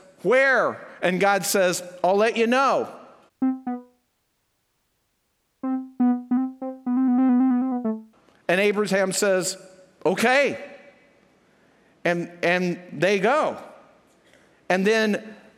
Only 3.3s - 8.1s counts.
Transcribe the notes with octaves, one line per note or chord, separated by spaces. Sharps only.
C4
B3
C4
B3
B3
C4
C4
B3
C4
B3
C4
B3
C4
B3
C4
B3
A3